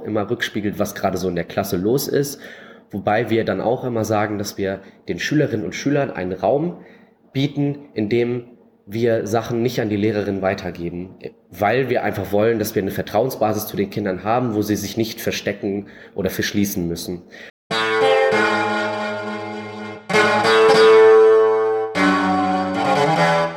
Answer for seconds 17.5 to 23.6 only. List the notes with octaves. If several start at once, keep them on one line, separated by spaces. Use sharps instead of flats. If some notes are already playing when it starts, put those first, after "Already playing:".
A2 A3
C3 C4
G#2 G#3
F#3
G#2 G#3
A2 A3
C4
A2 A3
F#2 F#3
A2
C3
C#3
D#3
E2 E3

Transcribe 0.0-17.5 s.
immer rückspiegelt, was gerade so in der Klasse los ist. Wobei wir dann auch immer sagen, dass wir den Schülerinnen und Schülern einen Raum bieten, in dem wir Sachen nicht an die Lehrerin weitergeben, weil wir einfach wollen, dass wir eine Vertrauensbasis zu den Kindern haben, wo sie sich nicht verstecken oder verschließen müssen.